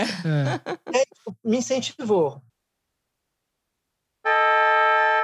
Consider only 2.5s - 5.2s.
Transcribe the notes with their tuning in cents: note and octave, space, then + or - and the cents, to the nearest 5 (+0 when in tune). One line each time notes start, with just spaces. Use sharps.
A4 +0 D#5 +0 G5 +35